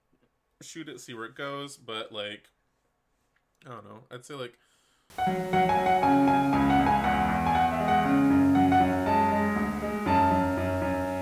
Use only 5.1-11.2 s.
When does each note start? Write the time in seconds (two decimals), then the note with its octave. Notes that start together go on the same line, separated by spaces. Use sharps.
5.18 F#5
5.27 F#3
5.53 F#3 F#5
5.69 G#5
5.77 F#3
5.86 F#5
6.02 C#3 G#5
6.28 C#3 G#5
6.53 C#2 G#5
6.70 F#5
6.79 C#2
6.86 G#5
7.04 E2 F#5
7.28 E2
7.46 G#5
7.55 E2 F#5
7.71 E5
7.80 G#3
7.88 F#5
8.04 C#3
8.30 F#2
8.55 F#3 F#5
8.72 F#5
8.80 F#2
9.06 G#3 A5
9.31 G#3
9.56 D2
9.82 G#3
10.06 F#2 A5
10.31 F#2
10.57 F#2
10.82 F#2